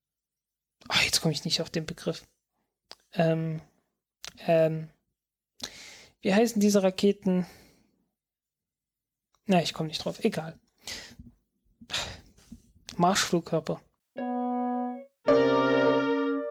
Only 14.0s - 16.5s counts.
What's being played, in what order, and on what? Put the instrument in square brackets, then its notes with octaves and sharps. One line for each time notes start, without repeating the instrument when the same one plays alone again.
[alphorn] B3 [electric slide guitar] C#5
[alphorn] C3 [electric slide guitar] C#4 C#5 [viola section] A#4 [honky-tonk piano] D5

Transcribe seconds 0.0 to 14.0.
Ach, jetzt komme ich nicht auf den Begriff. Ähm, ähm, wie heißen diese Raketen? Na, ich komme nicht drauf. Egal. Marschflugkörper.